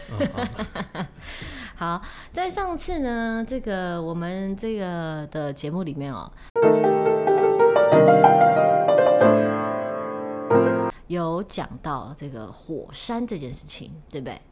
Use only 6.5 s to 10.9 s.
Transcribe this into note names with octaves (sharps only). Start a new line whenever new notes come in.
A#4
D#3 A3 D#4 A4
G4
A4
G4
G4
A4
A#4
D5
C3 D#3 G3 D4 D#5
F5
G5
F5
D#5
D5
C5
D5
A2 A3 D4 C5
A2 F3 C4 A#4
C5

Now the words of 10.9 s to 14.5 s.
有讲到这个火山这件事情，对不对？